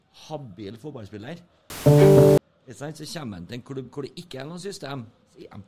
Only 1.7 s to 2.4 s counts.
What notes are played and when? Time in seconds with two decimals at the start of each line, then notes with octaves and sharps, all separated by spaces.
1.86 D3
2.01 G3
2.17 D3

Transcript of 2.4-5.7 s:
Så kommer han til en klubb hvor det ikke er noe system, så er han